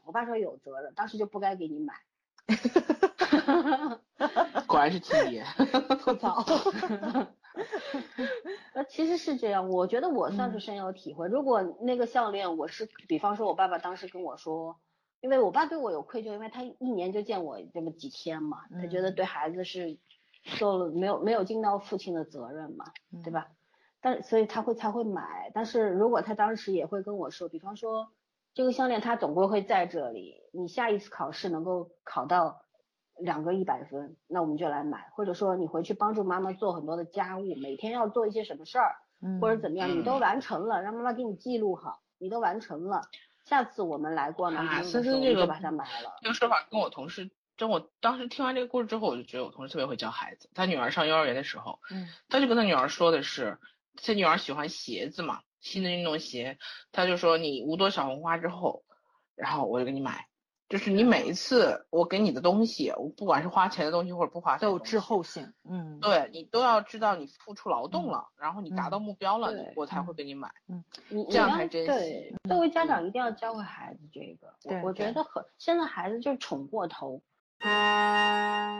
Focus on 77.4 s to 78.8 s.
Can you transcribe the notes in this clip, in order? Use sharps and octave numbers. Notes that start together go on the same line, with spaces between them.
G#3 A#5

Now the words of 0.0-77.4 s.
我爸说有责任，当时就不该给你买。果然是亲爹。吐槽。呃，其实是这样，我觉得我算是深有体会。如果那个项链，我是，比方说，我爸爸当时跟我说，因为我爸对我有愧疚，因为他一年就见我这么几天嘛，他觉得对孩子是做了没有没有尽到父亲的责任嘛，对吧？但所以他会才会买，但是如果他当时也会跟我说，比方说这个项链它总归会在这里，你下一次考试能够考到两个一百分，那我们就来买，或者说你回去帮助妈妈做很多的家务，每天要做一些什么事儿，嗯。或者怎么样，嗯。你都完成了，让妈妈给你记录好，你都完成了，下次我们来过呢啊，京的时候，森森这个我就把它买了。这个说法跟我同事，就我当时听完这个故事之后，我就觉得我同事特别会教孩子。他女儿上幼儿园的时候，嗯他就跟他女儿说的是，他女儿喜欢鞋子嘛，新的运动鞋，他就说你五朵小红花之后，然后我就给你买。就是你每一次我给你的东西，我不管是花钱的东西或者不花钱都有滞后性，嗯，对你都要知道你付出劳动了，然后你达到目标了，我才会给你买。你这样才珍惜对，作为家长一定要教会孩子这个。我我觉得很现在孩子就宠过头，